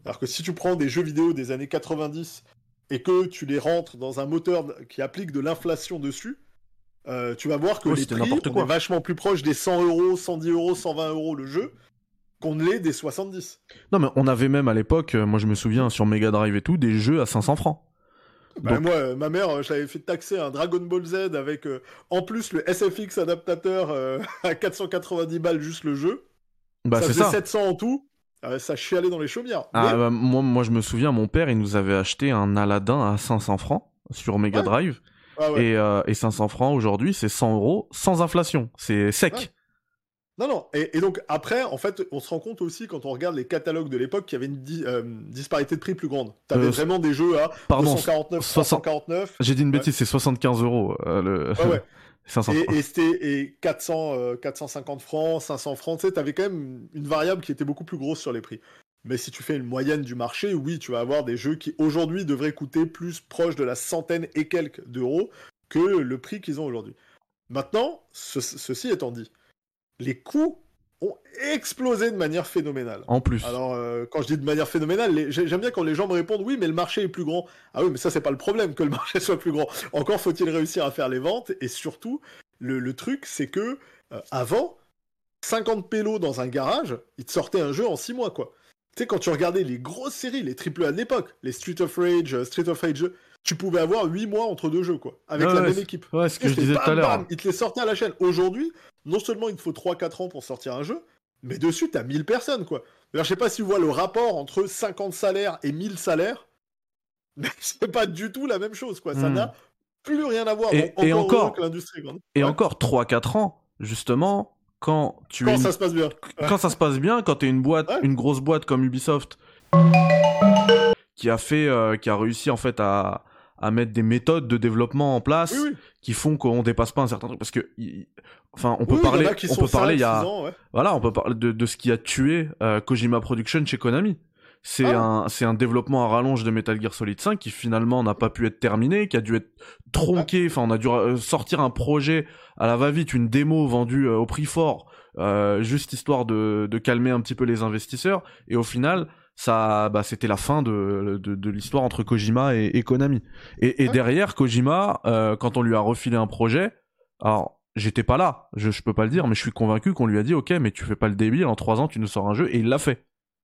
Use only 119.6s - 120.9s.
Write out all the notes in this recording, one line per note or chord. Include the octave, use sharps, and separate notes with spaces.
E3
F#5
D5
A5
G3
A5
A#4